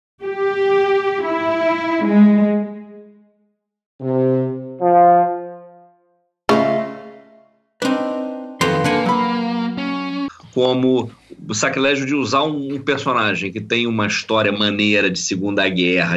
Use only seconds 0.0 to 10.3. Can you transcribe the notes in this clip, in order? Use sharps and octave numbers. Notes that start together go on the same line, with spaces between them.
G4
E4
G#3
C3
F3
C#3 A3 F4 D#5 F5
C4 D4 D#4 B4
F2 D#3 F#3 B3 A#5 C6
D3 A#3 B4 F#5 G#5
F#3 B5
C#4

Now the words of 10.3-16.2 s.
como o sacrilégio de usar um, um, personagem que tem uma história maneira de Segunda Guerra,